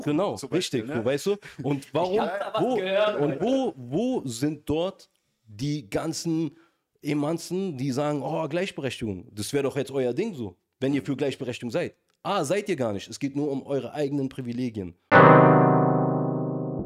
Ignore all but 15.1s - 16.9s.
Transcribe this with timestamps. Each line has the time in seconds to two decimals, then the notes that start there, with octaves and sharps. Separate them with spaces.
15.12 C3 D#3 F#3 B3 C4 D4